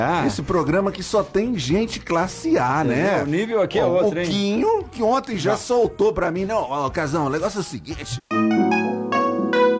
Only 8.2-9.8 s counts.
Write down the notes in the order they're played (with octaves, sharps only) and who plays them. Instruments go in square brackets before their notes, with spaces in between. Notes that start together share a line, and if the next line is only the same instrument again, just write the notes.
[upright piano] A2 [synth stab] D#5
[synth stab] F#5
[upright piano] F#3
[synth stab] G#5
[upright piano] B3
[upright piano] B3 [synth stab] C#5
[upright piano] F#3
[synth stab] B4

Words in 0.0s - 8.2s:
É. Esse programa que só tem gente classe A, né? É, o nível aqui é outro, O hein? Quinho, que ontem já soltou pra mim, não, ó, Casão, o negócio é o seguinte,